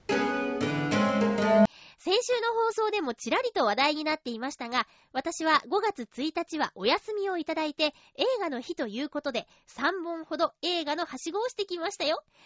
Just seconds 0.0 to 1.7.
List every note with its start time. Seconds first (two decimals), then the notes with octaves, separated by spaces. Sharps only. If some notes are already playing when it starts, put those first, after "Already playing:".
0.09 B3 C#4 G#4
0.61 D3 E3
0.91 G#3 C4 C#4
1.21 A#3
1.38 G#3 A3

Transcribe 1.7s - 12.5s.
先週の放送でもちらりと話題になっていましたが、私は5月1日はお休みをいただいて、映画の日ということで、3本ほど映画のはしごをしてきましたよ。